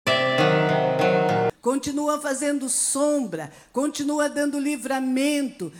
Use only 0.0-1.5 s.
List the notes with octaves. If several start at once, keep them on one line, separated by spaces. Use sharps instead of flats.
C3 D5 E5
D#3 F#3
C3
D#3 F#3
A#2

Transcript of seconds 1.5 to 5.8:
continua fazendo sombra, continua dando livramento,